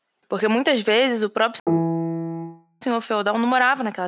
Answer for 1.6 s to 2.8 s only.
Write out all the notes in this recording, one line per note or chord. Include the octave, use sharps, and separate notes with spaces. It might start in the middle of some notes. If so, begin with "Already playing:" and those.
E3